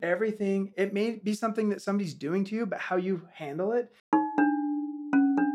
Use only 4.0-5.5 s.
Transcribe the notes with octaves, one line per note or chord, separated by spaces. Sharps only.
D#4
D4
C#4
D4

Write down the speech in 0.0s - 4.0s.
Everything, it may be something that somebody's doing to you, but how you handle it,